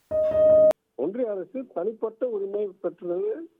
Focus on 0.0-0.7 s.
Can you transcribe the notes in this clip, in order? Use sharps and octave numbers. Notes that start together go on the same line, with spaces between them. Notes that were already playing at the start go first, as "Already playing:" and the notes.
D#5
D#5
D#5